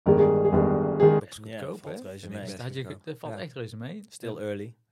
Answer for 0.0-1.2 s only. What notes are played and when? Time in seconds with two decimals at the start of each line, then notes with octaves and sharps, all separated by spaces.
0.06 G1 G2 D#3 G#3 A#4
0.19 G#4
0.45 G#4
0.52 G1 G2 D#3 G#3
1.00 D#3 G#3 G#4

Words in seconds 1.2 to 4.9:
best Ja, goedkoop, valt hè? reuze Vind ik mee. best. dat, had je, goedkoop. dat valt Ja. echt reuze mee. Still early.